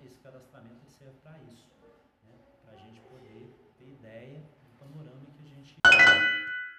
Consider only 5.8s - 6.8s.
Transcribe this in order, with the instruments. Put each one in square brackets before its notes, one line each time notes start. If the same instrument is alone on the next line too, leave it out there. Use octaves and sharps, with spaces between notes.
[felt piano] F#6
D#7
B6
F#6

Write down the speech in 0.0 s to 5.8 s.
esse cadastramento serve para isso, né? para a gente poder ter ideia do panorama que a gente